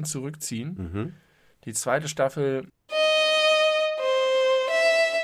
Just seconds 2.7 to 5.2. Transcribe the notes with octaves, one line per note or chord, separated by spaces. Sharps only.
D#5
C5
E5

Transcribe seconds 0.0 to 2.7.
zurückziehen. Mhm. Die zweite Staffel.